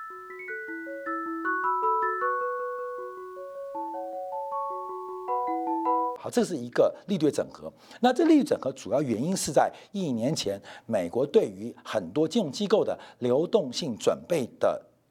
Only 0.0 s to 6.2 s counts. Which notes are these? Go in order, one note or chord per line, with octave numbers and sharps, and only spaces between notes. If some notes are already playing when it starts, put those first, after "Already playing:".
Already playing: E6 A6
F#4
F#4 B6
C#7
A4 F#6 B6
E4 F#6 B6
C#5
E4 E6 A6
E4
F#4 C#6 F#6
F#4 B5 E6
A4 B5 E6
F#4 E6 A6
B4 C#6 F#6
B4
B4
B4
F#4
F#4
C#5
C#5
E4 A5
C#5 F#5
C#5 F#5
C#5 A5
C#5 A5 C#6
F#4
F#4
F#4
B4 F#5 B5
E4 F#5
E4 A5
B4 F#5 B5